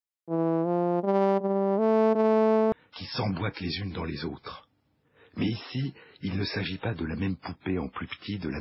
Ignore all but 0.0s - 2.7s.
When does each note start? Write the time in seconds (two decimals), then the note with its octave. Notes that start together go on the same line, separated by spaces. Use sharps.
0.29 E3
0.66 F3
1.03 G3
1.41 G3
1.78 A3
2.15 A3